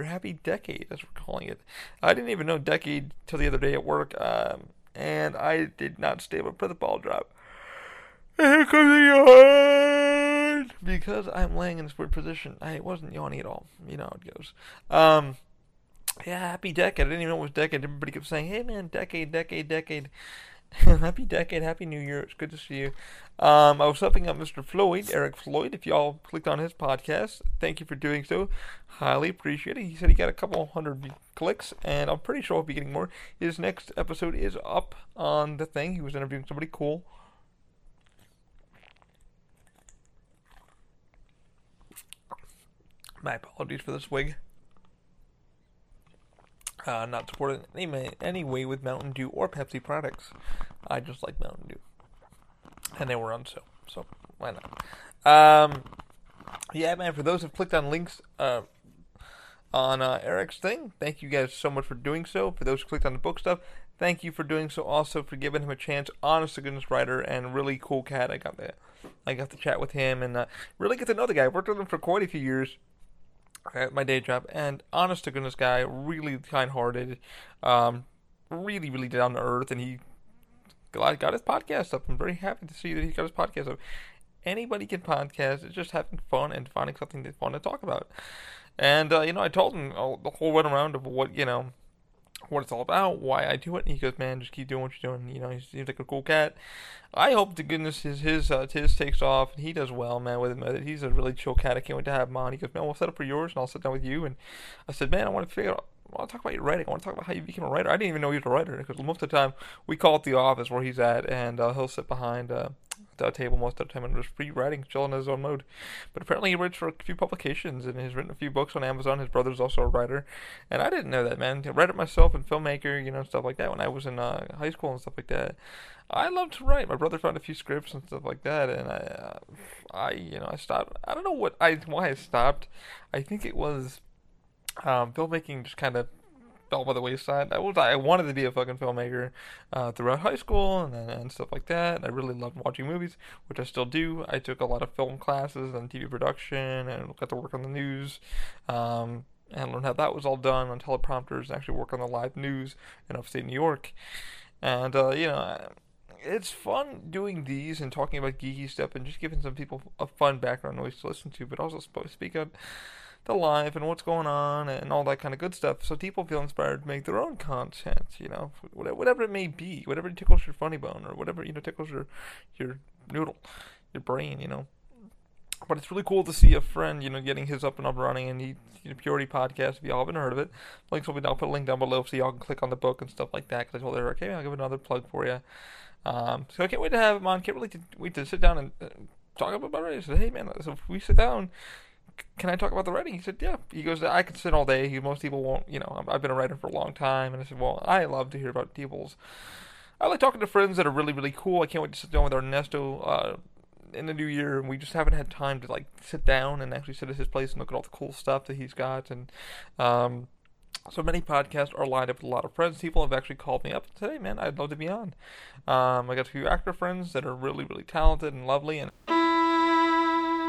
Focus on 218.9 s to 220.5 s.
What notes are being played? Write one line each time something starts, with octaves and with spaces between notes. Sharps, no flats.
E4